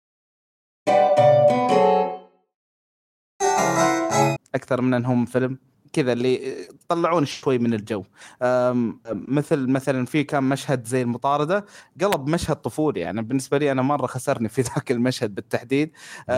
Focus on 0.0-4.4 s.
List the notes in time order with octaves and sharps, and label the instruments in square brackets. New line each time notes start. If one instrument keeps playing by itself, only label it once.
[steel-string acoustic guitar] G3 G#3 G4 B4 D5 F#5
A#2 C#3 D5 F#5
D2 B3
F#3 C4 G#4 A4
[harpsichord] D4 F#4 G4
C#2 E3 F3 A#4 F5 D6
E4 F4 A#4 C5 F#5
A2 C#3 E4 G#4 E5 C#6
D#6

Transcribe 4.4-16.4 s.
أكثر من أنهم فيلم كذا اللي طلعون شوي من الجو. مثل مثلا في كان مشهد زي المطاردة قلب مشهد طفولي يعني بالنسبة لي أنا مرة خسرني في ذاك المشهد بالتحديد.